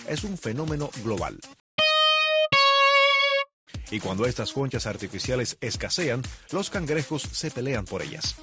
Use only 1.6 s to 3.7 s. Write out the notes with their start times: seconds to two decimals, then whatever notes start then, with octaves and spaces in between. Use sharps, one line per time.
1.79 D#5
2.53 C#5